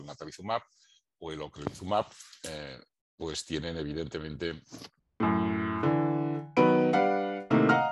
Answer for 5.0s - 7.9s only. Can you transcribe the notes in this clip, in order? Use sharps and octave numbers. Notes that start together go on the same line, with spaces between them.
F#2 A2
D3 E3
D#3 F#3 B3 B4 B5 D7
G3 D4 B4 F5 F#5
A2 C3 D#3 A3 A#3
D#5 F5 F#5 A#5 F6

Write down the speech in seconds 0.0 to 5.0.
Natalizumab o el Ocrelizumab, pues tienen evidentemente